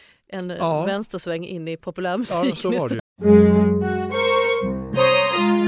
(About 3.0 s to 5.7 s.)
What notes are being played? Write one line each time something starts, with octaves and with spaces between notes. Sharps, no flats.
F#2 G#3
F#4
A#4 C5 C#6
C2
C5 C#5 A#5 C6 D#6
G#3 F4